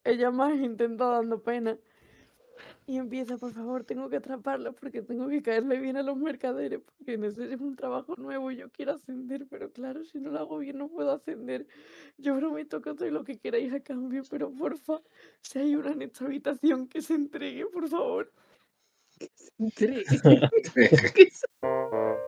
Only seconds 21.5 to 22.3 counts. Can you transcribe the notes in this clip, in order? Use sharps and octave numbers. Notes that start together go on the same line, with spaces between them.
C3 A#4
A2 D5
C5